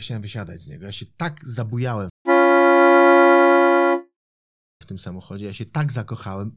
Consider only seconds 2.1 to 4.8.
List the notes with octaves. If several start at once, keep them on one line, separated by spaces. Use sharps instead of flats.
C#4 F4 B5